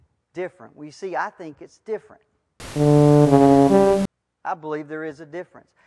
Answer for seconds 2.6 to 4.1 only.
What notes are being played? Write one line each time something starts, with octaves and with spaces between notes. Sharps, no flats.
D3
C#3
G3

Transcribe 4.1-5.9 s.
I believe there is a difference.